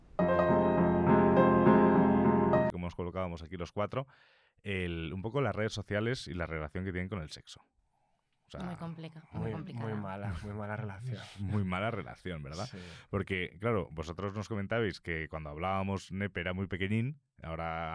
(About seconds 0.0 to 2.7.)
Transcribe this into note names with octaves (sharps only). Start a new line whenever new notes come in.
F2 D#5
C5
D#5
C3 G#3
F2
C3 G#3
F2 C5
C3 G#3
F2
C3 G#3
C3 D#5